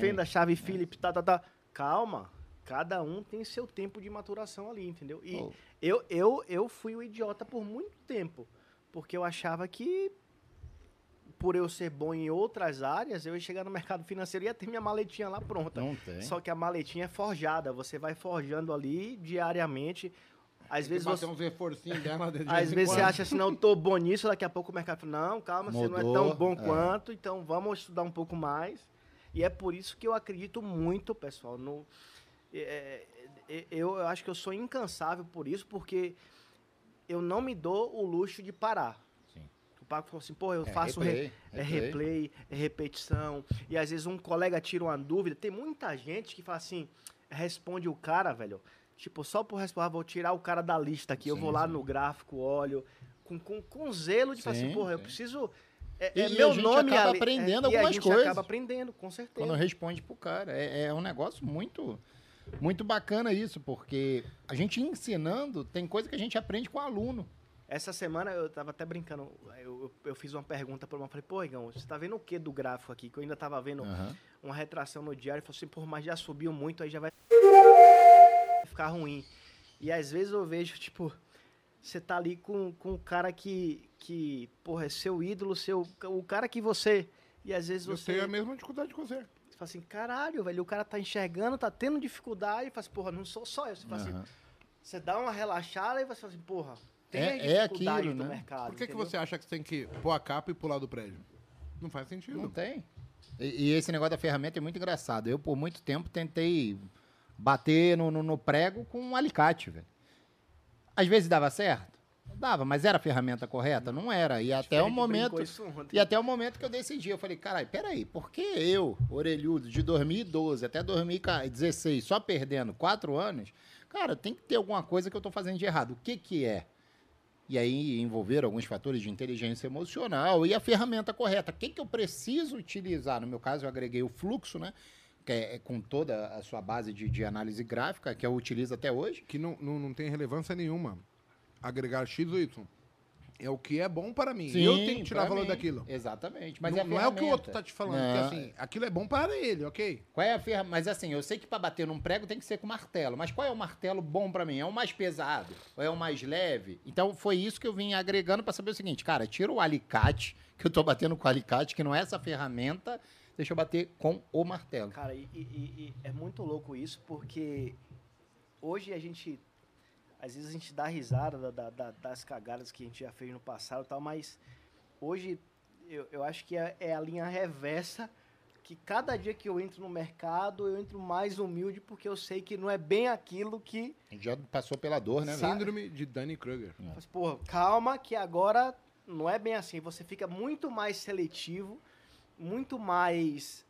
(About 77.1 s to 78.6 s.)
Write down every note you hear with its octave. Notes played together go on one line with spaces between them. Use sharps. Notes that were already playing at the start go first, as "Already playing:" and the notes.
A#4
G4
G5
A#4
F5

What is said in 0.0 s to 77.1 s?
fenda, chave Phillips, tá, tá, tá. Calma. Cada um tem seu tempo de maturação ali, entendeu? E Pô. eu, eu, eu fui o idiota por muito tempo. Porque eu achava que, por eu ser bom em outras áreas, eu ia chegar no mercado financeiro e ia ter minha maletinha lá pronta. Não tem. Só que a maletinha é forjada. Você vai forjando ali diariamente. Às vezes Tem que você. uns reforcinhos dela de Às vezes você acha assim, não, eu tô bom nisso, daqui a pouco o mercado fala, não, calma, você não é Mudou, tão bom é. quanto, então vamos estudar um pouco mais. E é por isso que eu acredito muito, pessoal, no. é, é, eu, eu acho que eu sou incansável por isso, porque eu não me dou o luxo de parar. Sim. O Paco falou assim, pô, eu É faço replay, re- é replay. replay, é repetição. E às vezes um colega tira uma dúvida. Tem muita gente que fala assim, responde o cara, velho. Tipo, só por responder, vou tirar o cara da lista aqui. eu Sim, vou lá sim. no gráfico, olho, com, com, com zelo de falar assim, Sim, porra, eu sim. preciso. É, E- é e meu a gente nome acaba ali- aprendendo é, e a algumas gente coisas. acaba aprendendo, com certeza. Quando responde pro cara. É, é um negócio muito, muito bacana isso, porque a gente ensinando, tem coisa que a gente aprende com o aluno. Essa semana eu tava até brincando, eu, eu, eu fiz uma pergunta pra uma, falei, pô, Igão, você tá vendo o que do gráfico aqui? Que eu ainda tava vendo Aham. uma retração no diário e falou assim, pô, mas já subiu muito, aí já vai